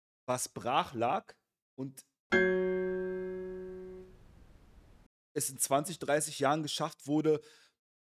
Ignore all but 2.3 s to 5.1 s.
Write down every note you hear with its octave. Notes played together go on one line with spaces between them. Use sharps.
F#3 G6 G#6 C7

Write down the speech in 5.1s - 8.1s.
es in 20, 30 Jahren geschafft wurde,